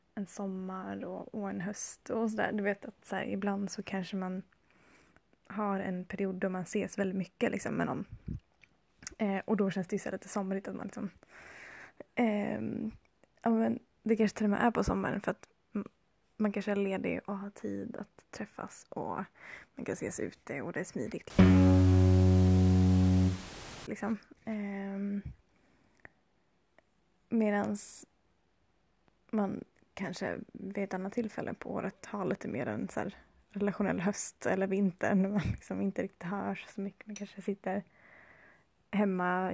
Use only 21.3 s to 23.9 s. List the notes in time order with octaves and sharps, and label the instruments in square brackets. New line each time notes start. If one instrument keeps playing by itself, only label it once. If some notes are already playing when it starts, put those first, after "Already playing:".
[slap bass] F#2 F#3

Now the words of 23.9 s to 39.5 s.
liksom. Eh, Medan man kanske vid ett annat tillfälle på året har lite mer en så här relationell höst eller vinter när man liksom inte riktigt hörs så mycket. Man kanske sitter hemma